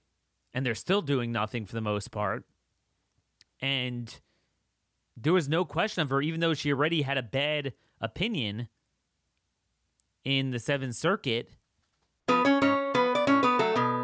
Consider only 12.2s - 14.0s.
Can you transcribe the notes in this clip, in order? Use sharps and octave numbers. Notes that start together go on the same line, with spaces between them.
F3 B3 B4
C#4 C#5
G#2 C#4 C#5
F3 B3 B4
D5
A2 C#4 C#5
B3 B4
F#3 A3 A4
B2 B3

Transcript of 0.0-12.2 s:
and they're still doing nothing for the most part. And there was no question of her, even though she already had a bad opinion in the Seventh Circuit